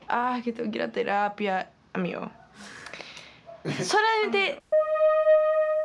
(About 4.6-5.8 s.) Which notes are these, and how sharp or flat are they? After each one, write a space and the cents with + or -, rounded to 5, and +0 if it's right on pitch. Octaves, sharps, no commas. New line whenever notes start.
D#5 -5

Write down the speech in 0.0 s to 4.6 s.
ah, que tengo que ir a terapia. Amigo. Solamente